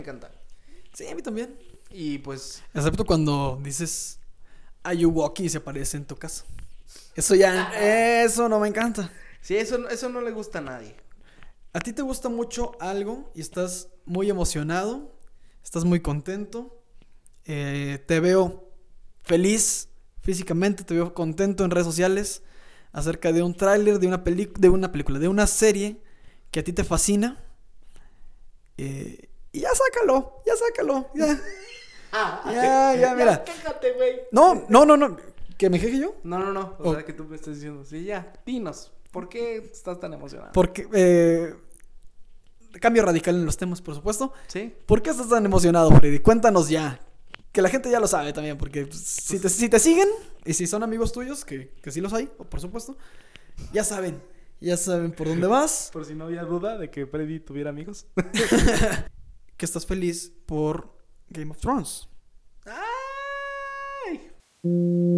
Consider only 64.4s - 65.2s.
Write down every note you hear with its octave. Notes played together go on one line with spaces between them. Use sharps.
F3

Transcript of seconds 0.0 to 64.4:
encanta. Sí, a mí también. Y pues Excepto cuando dices Ayuwoki y se aparece en tu casa. Eso ya, eso no me encanta. sí, eso, eso no le gusta a nadie. A ti te gusta mucho algo y estás muy emocionado, estás muy contento, eh, te veo feliz físicamente, te veo contento en redes sociales acerca de un tráiler, de una peli- de una película, de una serie que a ti te fascina. Eh, y ya sácalo, ya sácalo, ya. Ya, ya, mira. Güey. No, no, no, no. ¿Que me jeje yo? No, no, no. O Oh. sea, que tú me estás diciendo, sí, ya, dinos, ¿por qué estás tan emocionado? Porque eh, cambio radical en los temas, por supuesto. Sí. ¿Por qué estás tan emocionado, Freddy? Cuéntanos ya. Que la gente ya lo sabe también, porque pues, si, te, si te siguen y si son amigos tuyos, que, que sí los hay, por supuesto, ya saben, ya saben por dónde vas, Por si no había duda de que Freddy tuviera amigos. que estás feliz por Game of Thrones. ¡Ay!